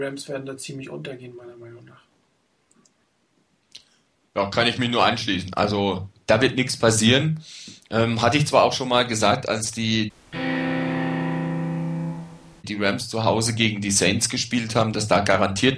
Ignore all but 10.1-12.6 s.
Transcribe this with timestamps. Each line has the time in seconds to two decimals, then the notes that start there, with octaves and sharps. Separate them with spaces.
10.34 E3 C4